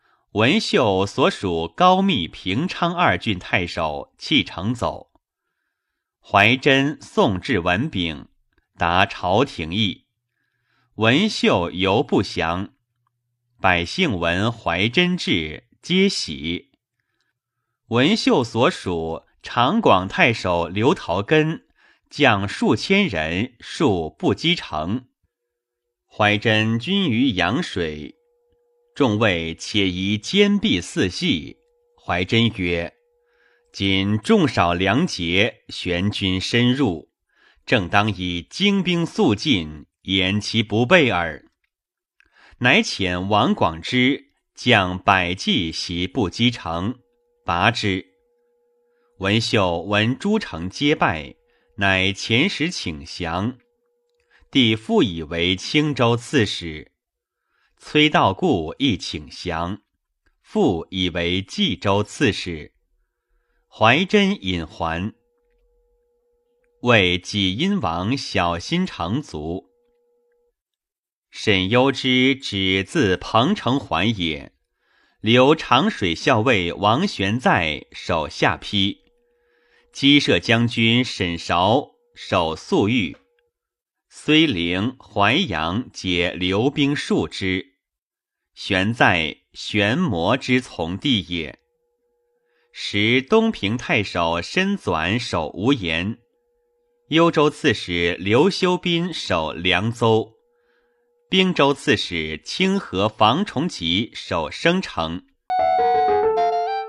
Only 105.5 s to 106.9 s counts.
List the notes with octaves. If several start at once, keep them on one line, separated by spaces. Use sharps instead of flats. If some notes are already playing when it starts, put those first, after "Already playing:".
Already playing: F#5
E5
A#4
A4
G#4
A4
F5
F5
G5